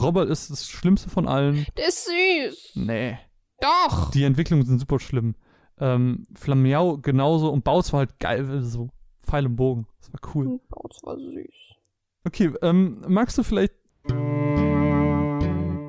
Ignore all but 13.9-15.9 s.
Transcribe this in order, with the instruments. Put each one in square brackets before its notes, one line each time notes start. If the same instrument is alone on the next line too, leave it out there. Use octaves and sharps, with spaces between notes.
[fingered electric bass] B2 [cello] D3
[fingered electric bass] E2 F#3 A3
F2 E3 F#3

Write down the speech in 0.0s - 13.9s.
Robbal ist das Schlimmste von allen. Der ist süß. Nee. Doch. Die Entwicklungen sind super schlimm. Ähm, Flamiau genauso und Bautz war halt geil, so Pfeil und Bogen. Das war cool. Bautz war süß. Okay, ähm, magst du vielleicht